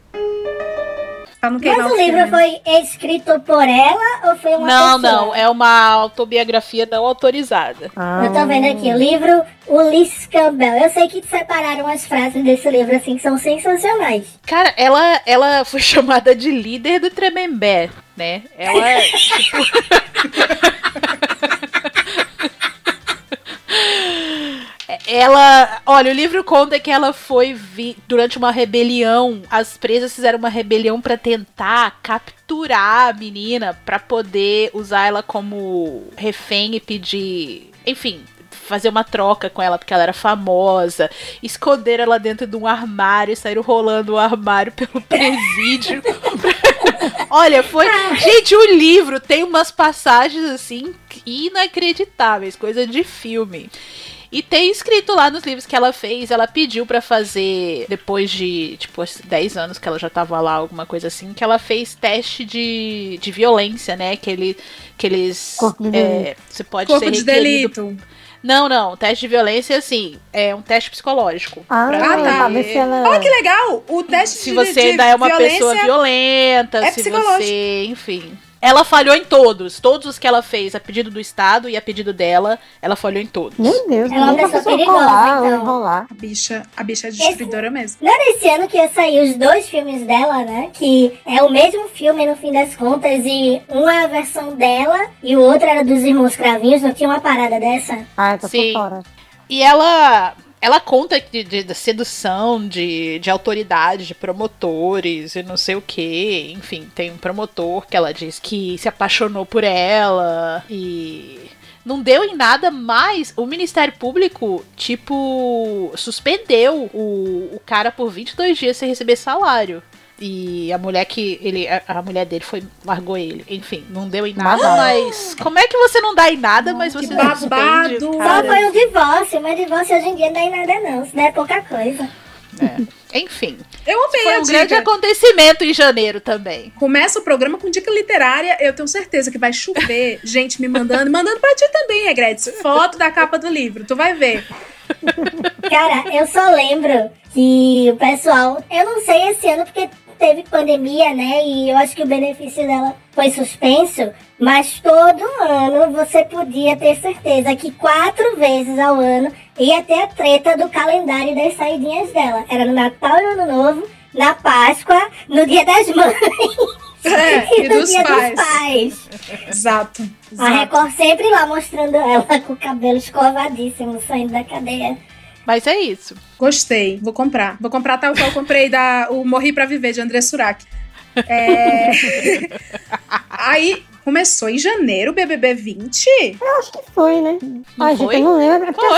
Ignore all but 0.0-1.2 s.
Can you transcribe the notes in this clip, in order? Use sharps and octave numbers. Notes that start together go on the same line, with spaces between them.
G#4
D5
D#5
D5
D5